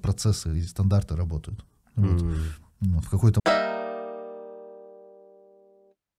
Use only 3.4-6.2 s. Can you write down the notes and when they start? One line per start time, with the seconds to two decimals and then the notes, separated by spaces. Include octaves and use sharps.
3.46 G3 A#3 D#4 E5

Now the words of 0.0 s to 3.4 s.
процессы и стандарты работают. Вот. М. Вот, в какой-то